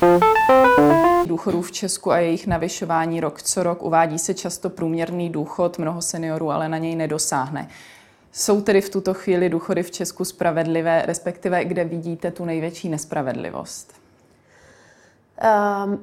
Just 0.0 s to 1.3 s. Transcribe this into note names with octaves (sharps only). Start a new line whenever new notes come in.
F3
A4
A5
C4
B4
D3
E4
F4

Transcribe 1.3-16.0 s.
důchodů v Česku a jejich navyšování rok co rok, uvádí se často průměrný důchod, mnoho seniorů ale na něj nedosáhne. Jsou tedy v tuto chvíli důchody v Česku spravedlivé, respektive kde vidíte tu největší nespravedlivost? Ehm,